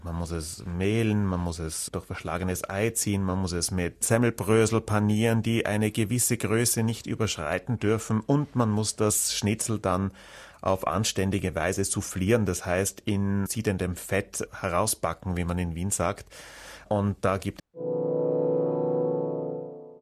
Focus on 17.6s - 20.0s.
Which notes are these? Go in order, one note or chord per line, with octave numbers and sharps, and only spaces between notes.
B2 D#3 F3 C#4 A4 B4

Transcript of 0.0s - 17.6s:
Man muss es mehlen, man muss es durch verschlagenes Ei ziehen, man muss es mit Semmelbrösel panieren, die eine gewisse Größe nicht überschreiten dürfen und man muss das Schnitzel dann auf anständige Weise soufflieren, das heißt in siedendem Fett herausbacken, wie man in Wien sagt. Und da gibt